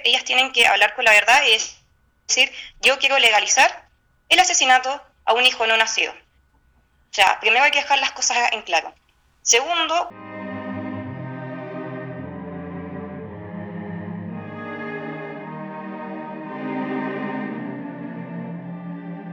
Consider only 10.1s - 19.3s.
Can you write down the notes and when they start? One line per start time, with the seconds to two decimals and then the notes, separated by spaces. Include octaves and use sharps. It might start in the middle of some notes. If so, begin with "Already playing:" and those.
Already playing: G#2 G3 C4 D#4
11.07 C3 F3 C4 D#4 G4
12.14 F2 D3 G3
13.22 G#2 F3 G#3
14.30 D#3 A#3 D4 G#4
15.37 D#3 G3 A#3 D#4
16.44 D3 G#3 C4 D#4 G4
17.52 C3 F3 A#3 D4
18.59 F3 G#3 D4 G4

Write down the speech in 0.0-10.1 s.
ellas tienen que hablar con la verdad y decir, yo quiero legalizar el asesinato a un hijo no nacido. O sea, primero hay que dejar las cosas en claro. Segundo,